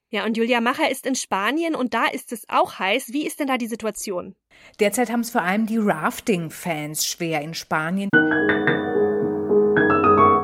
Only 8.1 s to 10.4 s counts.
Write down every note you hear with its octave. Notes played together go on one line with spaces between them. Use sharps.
D#3 F#6
G#6
G#3
A6
D#3 A6
G#3
D#3
G#3
D#3 G#6
E6
G#3 D#6
C#6